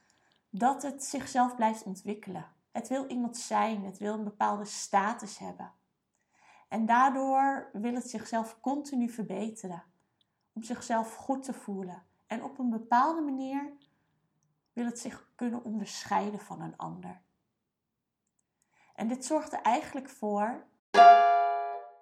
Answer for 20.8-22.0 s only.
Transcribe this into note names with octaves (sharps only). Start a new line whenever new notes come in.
G#4 B4 D5 F5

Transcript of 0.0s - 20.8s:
dat het zichzelf blijft ontwikkelen. Het wil iemand zijn, het wil een bepaalde status hebben. En daardoor wil het zichzelf continu verbeteren. Om zichzelf goed te voelen. En op een bepaalde manier wil het zich kunnen onderscheiden van een ander. En dit zorgt er eigenlijk voor